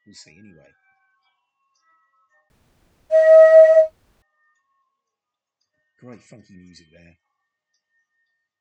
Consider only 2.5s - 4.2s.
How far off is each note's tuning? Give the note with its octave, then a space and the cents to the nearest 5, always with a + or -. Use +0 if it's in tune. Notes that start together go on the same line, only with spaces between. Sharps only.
D#5 +45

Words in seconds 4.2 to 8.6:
Great funky music there.